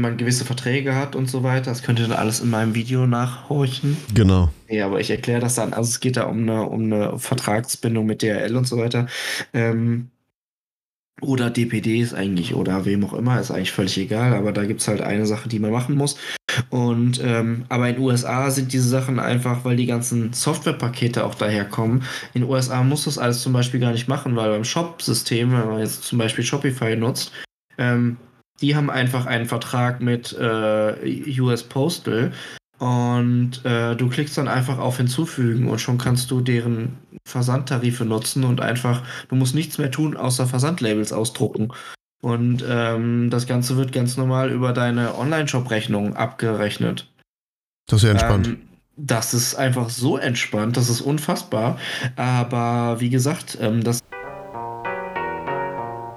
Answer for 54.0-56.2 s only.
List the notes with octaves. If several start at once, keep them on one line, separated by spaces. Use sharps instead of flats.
G4 B4
C#3 G3
A#2
F#3 G4 B4
E2 F#4 A#4
C#3 F#3 F#4 A#4
A#2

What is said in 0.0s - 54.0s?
man gewisse Verträge hat und so weiter, das könnt ihr dann alles in meinem Video nachhorchen. Genau. Ja, aber ich erkläre das dann. Also es geht da um eine, um eine Vertragsbindung mit DRL und so weiter. Ähm, oder DPDs eigentlich oder wem auch immer, ist eigentlich völlig egal, aber da gibt es halt eine Sache, die man machen muss. Und ähm, aber in USA sind diese Sachen einfach, weil die ganzen Softwarepakete auch daherkommen. In den USA muss das alles zum Beispiel gar nicht machen, weil beim Shop-System, wenn man jetzt zum Beispiel Shopify nutzt, ähm, die haben einfach einen Vertrag mit äh, US Postal und äh, du klickst dann einfach auf Hinzufügen und schon kannst du deren Versandtarife nutzen und einfach, du musst nichts mehr tun, außer Versandlabels ausdrucken. Und ähm, das Ganze wird ganz normal über deine Online-Shop-Rechnung abgerechnet. Das ist ja entspannt. Ähm, das ist einfach so entspannt, das ist unfassbar. Aber wie gesagt, ähm, das